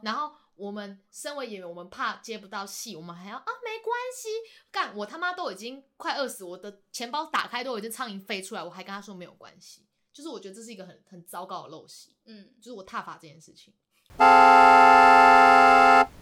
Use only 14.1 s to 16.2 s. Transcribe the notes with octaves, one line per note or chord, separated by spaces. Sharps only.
C4 G#4 A4 F5 A5